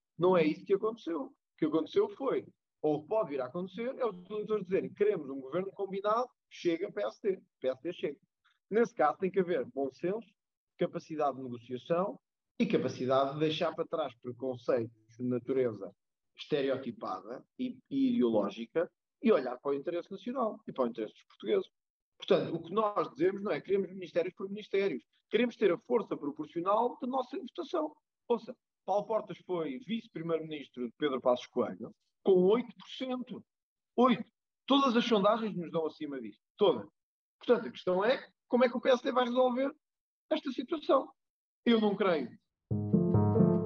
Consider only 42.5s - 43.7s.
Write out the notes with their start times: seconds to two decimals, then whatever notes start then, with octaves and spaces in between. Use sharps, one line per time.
42.71 G#2
42.93 F3 A3
43.14 G#2
43.35 F3 A3